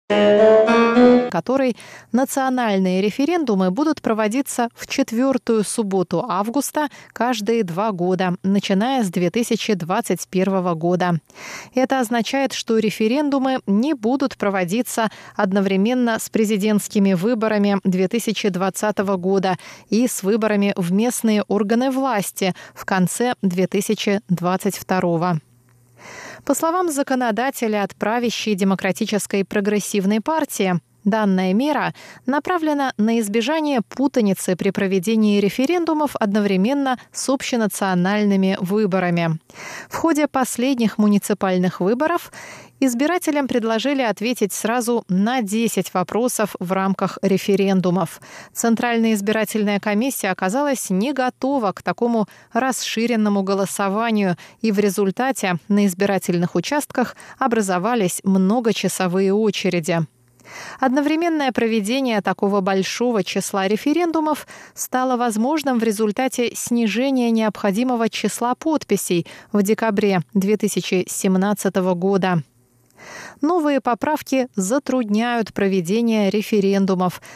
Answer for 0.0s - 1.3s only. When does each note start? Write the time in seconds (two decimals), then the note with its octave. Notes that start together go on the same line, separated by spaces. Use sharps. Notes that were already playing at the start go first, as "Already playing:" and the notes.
0.10 G#3
0.39 A3
0.67 A#3
0.95 B3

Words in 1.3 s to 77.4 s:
которой национальные референдумы будут проводиться в четвертую субботу августа каждые два года, начиная с 2021 года. Это означает, что референдумы не будут проводиться одновременно с президентскими выборами 2020 года и с выборами в местные органы власти в конце 2020 2022 По словам законодателя от демократической прогрессивной партии, Данная мера направлена на избежание путаницы при проведении референдумов одновременно с общенациональными выборами. В ходе последних муниципальных выборов Избирателям предложили ответить сразу на 10 вопросов в рамках референдумов. Центральная избирательная комиссия оказалась не готова к такому расширенному голосованию, и в результате на избирательных участках образовались многочасовые очереди. Одновременное проведение такого большого числа референдумов стало возможным в результате снижения необходимого числа подписей в декабре 2017 года. Новые поправки затрудняют проведение референдумов,